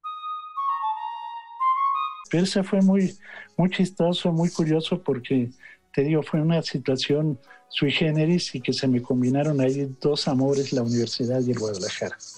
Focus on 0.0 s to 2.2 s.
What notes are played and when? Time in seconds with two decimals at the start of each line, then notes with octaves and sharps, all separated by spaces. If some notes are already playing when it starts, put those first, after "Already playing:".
0.04 D#6
0.57 C#6
0.69 A#5
0.82 A5
0.95 A#5
1.60 C6
1.76 C#6
1.94 D#6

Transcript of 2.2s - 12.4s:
Pero eso fue muy, muy chistoso, muy curioso porque, te digo, fue una situación sui generis y que se me combinaron ahí dos amores, la universidad y el Guadalajara.